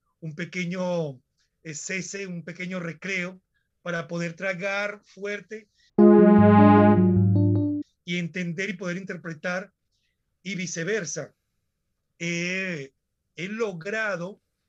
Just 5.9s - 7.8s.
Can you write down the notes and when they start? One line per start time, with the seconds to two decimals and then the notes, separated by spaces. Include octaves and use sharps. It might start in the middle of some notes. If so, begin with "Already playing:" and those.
5.98 G#3 F4
6.19 F#3
6.38 G#2
6.58 D4
6.77 F4
6.97 F#3
7.16 G#2
7.36 D4
7.55 D4